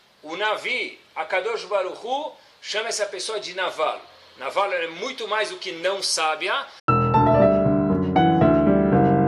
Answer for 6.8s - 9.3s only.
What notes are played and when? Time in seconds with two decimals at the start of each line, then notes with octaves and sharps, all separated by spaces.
6.88 E1 E6
7.14 D2 A5
7.26 E5
7.34 D5
7.40 G3 E5
7.65 D3
7.90 F#2
8.16 E3 F#5
8.41 D2 E5
8.67 G3
8.92 F#1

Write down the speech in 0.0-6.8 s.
o Navi, a Kadosh Baruchu, chama essa pessoa de naval. Naval é muito mais do que não sábia.